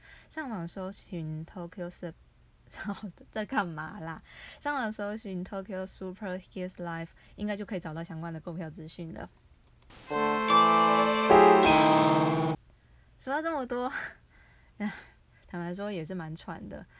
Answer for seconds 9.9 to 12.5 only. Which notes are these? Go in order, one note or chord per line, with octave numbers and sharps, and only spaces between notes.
D3 A3 C5
E3 D5
F#3 E4 G4 G#4
D#3 D#4 E4 G5 D#7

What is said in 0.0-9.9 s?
上网搜寻 Tokyo Super。然后在干嘛啦？上网搜寻 Tokyo Super Hits Live，应该就可以找到相关的购票资讯了。